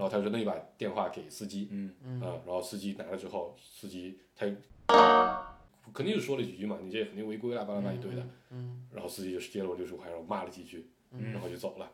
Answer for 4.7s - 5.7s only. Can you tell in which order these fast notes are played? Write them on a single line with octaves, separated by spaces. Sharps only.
A#3 D#4 F#3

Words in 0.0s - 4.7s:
然后他说那你把电话给司机，嗯。嗯啊，然后司机拿了之后，司机他